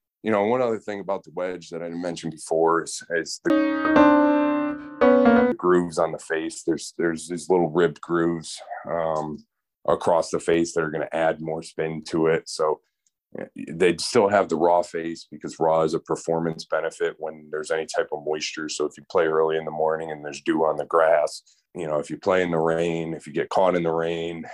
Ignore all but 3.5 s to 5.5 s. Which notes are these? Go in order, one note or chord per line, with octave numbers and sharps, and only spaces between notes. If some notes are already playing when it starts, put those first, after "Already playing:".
Already playing: C#4 D#4
D#4
C4 D4
B3 C#4
A#3
B3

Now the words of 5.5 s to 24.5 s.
grooves on the face. There's there's these little ribbed grooves. Um, across the face that are going to add more spin to it. So they'd still have the raw face because raw is a performance benefit when there's any type of moisture. So if you play early in the morning and there's dew on the grass, you know, if you play in the rain, if you get caught in the rain,